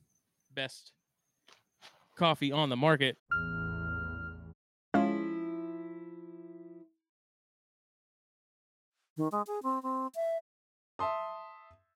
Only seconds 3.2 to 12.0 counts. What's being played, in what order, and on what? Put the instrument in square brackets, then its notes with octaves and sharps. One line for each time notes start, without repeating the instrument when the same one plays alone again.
[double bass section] A1 E2 [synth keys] F6
[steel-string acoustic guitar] F3 E4 [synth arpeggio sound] G#3 C#4 F4
[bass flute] D#3
G#3
G#4
C4
C4
E5
[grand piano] E5 A5 C6 D#6